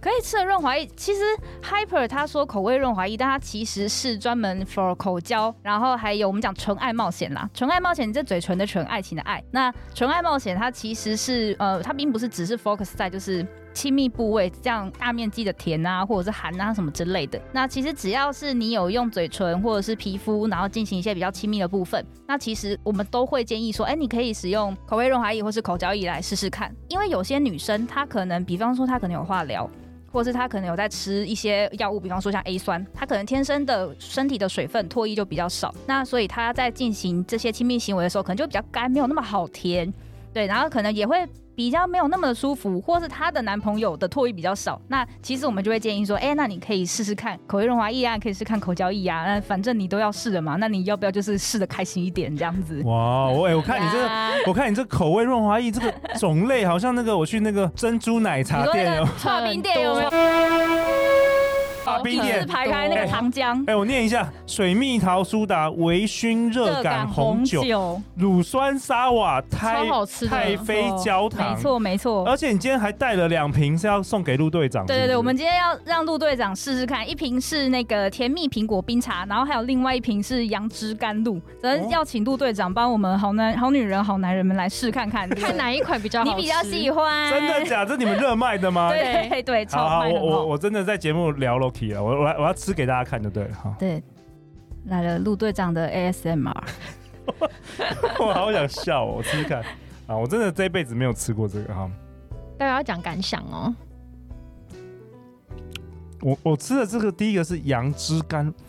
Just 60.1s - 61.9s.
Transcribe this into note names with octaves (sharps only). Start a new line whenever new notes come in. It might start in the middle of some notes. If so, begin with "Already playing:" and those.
Already playing: E4
C#5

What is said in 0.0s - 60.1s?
可以吃的润滑液，其实 Hyper 他说口味润滑液，但它其实是专门 for 口交，然后还有我们讲纯爱冒险啦，纯爱冒险，你这嘴唇的纯，爱情的爱，那纯爱冒险它其实是呃，它并不是只是 focus 在。就是亲密部位，这样大面积的舔啊，或者是含啊什么之类的。那其实只要是你有用嘴唇或者是皮肤，然后进行一些比较亲密的部分，那其实我们都会建议说，哎，你可以使用口味润滑液或是口交液来试试看。因为有些女生她可能，比方说她可能有化疗，或是她可能有在吃一些药物，比方说像 A 酸，她可能天生的身体的水分唾液就比较少，那所以她在进行这些亲密行为的时候，可能就比较干，没有那么好舔。对，然后可能也会。比较没有那么的舒服，或是她的男朋友的唾液比较少，那其实我们就会建议说，哎，那你可以试试看口味润滑液啊，可以试试看口交液啊，那反正你都要试的嘛，那你要不要就是试的开心一点这样子？哇，我哎，我看你这个，我看你这口味润滑液这个种类好像那个我去那个珍珠奶茶店有，剉冰店有没有？